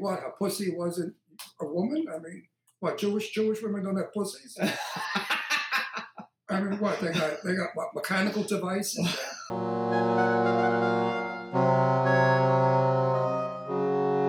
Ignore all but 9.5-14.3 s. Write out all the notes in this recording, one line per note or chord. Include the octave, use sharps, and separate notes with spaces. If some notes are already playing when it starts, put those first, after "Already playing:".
Already playing: A#2 F#3
G#5
F#5
F5
F5
F#5
F5
C3 F#3
C#5
D#5
C#3 F#3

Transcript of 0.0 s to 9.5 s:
What, her pussy wasn't a woman? I mean, what, Jewish Jewish women don't have pussies? I mean, what, they got, they got what, mechanical devices